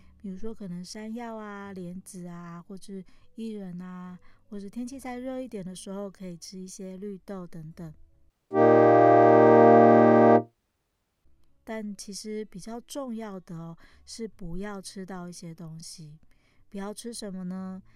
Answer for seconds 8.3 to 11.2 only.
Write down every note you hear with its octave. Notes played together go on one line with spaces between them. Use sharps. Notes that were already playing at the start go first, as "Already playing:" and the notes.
A#2 A#3 D#4 G4